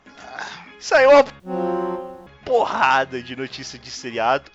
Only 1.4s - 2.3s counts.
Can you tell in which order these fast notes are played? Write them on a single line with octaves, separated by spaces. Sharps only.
F#3 C4 F3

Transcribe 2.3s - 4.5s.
porrada de notícia de seriado.